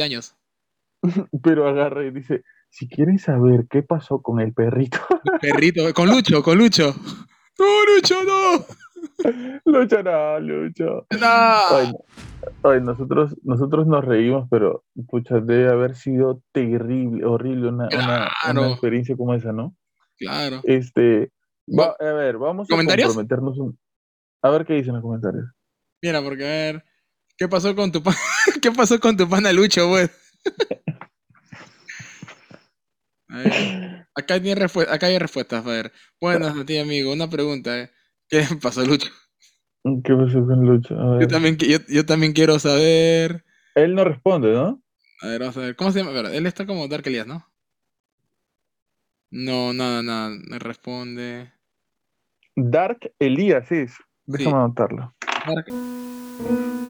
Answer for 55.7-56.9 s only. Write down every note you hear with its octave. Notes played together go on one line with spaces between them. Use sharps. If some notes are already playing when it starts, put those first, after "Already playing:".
Already playing: B3
A#3
B3